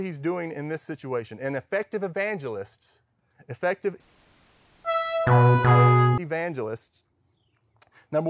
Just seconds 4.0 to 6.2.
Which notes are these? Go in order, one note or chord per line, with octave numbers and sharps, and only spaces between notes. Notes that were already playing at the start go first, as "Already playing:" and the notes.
E5
B2 B4
B2 G#4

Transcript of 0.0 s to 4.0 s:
He's doing in this situation. And effective evangelists, effective